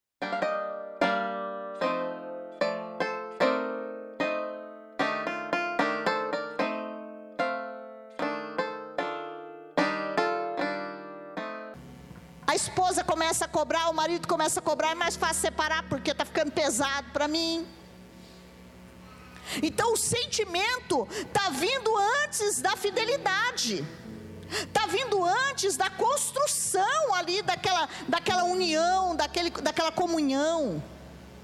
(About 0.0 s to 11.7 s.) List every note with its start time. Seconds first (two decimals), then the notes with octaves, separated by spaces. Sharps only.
0.22 G3 A#3 D4 G5
0.32 F5
0.42 D#5 G5
1.01 G3 A#3 D4 D5 F5
1.81 F3 A3 C4 D#4 C5 D#5
2.61 F3 A3 D5
3.00 A4 C5
3.40 A3 C4 D#4 A#4 D5
4.20 A3 C4 D#4 C5 D#5
4.99 D#3 A3 D4 D#4 G4
5.27 F4
5.53 F4
5.79 D#3 A3 D4 G4 A#4
6.06 A4 C5
6.33 A#4 D5
6.59 A3 C4 D#4 C5 D#5
7.39 A3 C4 F5
8.19 D#3 A3 D4
8.58 A4 C5
8.98 D#3 A3 D4 F4 A4
9.77 D#3 G3 D4 D#4 G4
10.17 F4 A4
10.57 D#3 G3 D4
11.37 A3 C4 D#4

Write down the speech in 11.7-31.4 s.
a esposa começa a cobrar, o marido começa a cobrar, é mais fácil separar porque está ficando pesado para mim. Então o sentimento está vindo antes da fidelidade, está vindo antes da construção ali daquela, daquela união, daquele, daquela comunhão.